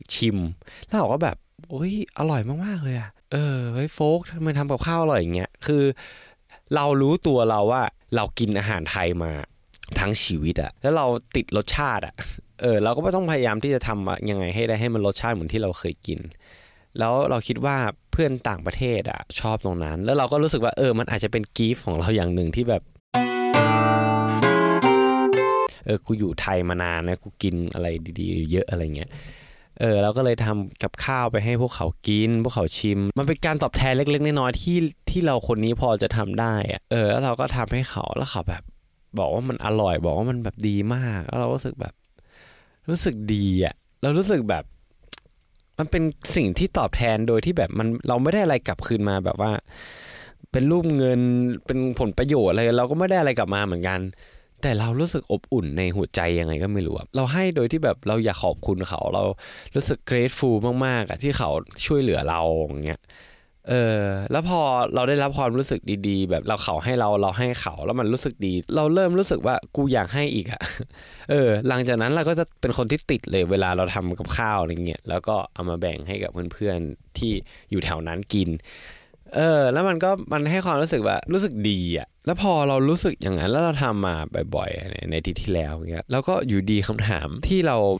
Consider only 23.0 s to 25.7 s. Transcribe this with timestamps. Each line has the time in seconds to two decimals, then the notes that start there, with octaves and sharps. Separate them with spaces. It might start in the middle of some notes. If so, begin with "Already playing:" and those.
23.14 B3 F#4
23.54 A2 D#3 D4
24.42 F3 G#3 C#4 E4
24.82 C4 G4 A#4
25.33 A4 C5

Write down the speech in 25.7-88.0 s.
เออกูอยู่ไทยมานานนะกูกินอะไรดีๆ เยอะอะไรเงี้ยเออเราก็เลยทำกับข้าวไปให้พวกเขากิน พวกเขาชิม มันเป็นการตอบแทนเล็กๆน้อยๆที่ที่เราคนนี้พอจะทำได้อะเออแล้วเราก็ทำให้เขาแล้วเขาแบบบอกว่ามันอร่อยบอกว่ามันแบบดีมาก แล้วเราก็รู้สึกแบบรู้สึกดีอะเรารู้สึกแบบมันเป็นสิ่งที่ตอบแทนโดยที่แบบมันเราไม่ได้อะไรกลับคืนมาแบบว่าเป็นรูปเงินเป็นผลประโยชน์อะไรเราก็ไม่ได้อะไรกลับมาเหมือนกันแต่เรารู้สึกอบอุ่นในหัวใจยังไงก็ไม่รู้อะเราให้โดยที่แบบเราอยากขอบคุณเขาเรา รู้สึก grateful มากๆอะที่เขา ช่วยเหลือเราอย่างเงี้ยเออแล้วพอเราได้รับความรู้สึกดีๆ แบบเราเขาให้เราเราให้เขาแล้วมันรู้สึกดี เราเริ่มรู้สึกว่ากูอยากให้อีกอะเออ หลังจากนั้นเราก็จะเป็นคนที่ติดเลยเวลาเราทำกับข้าวอะไรเงี้ยแล้วก็เอามาแบ่งให้กับเพื่อนๆที่อยู่แถวนั้นกินเออ แล้วมันก็มันให้ความรู้สึกว่ารู้สึกดีอะแล้วพอเรารู้สึกอย่างนั้นแล้วเราทำมาบ่อยๆในที่ที่แล้วเงี้ยแล้วก็อยู่ดีคำถามที่เรา